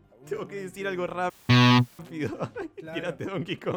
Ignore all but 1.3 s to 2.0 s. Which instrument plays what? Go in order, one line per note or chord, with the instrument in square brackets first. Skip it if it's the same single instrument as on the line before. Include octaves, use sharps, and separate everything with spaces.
[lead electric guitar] B2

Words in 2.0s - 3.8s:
rápido. Claro. Tírate Donkey Kong.